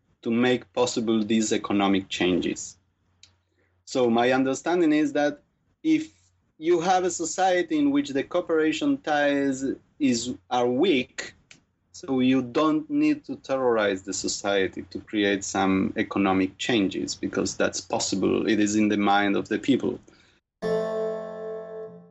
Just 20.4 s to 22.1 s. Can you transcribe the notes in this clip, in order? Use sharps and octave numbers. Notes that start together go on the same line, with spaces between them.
F2 A3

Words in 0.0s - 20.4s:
to make possible these economic changes. So my understanding is that if you have a society in which the cooperation ties is are weak, so you don't need to terrorize the society to create some economic changes because that's possible. It is in the mind of the people.